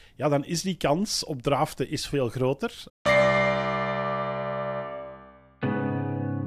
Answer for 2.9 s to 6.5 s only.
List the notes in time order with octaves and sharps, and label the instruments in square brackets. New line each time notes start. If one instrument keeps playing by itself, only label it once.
[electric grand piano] C2 D5 D6 A#6 C7
[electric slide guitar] G#2 C#3 B3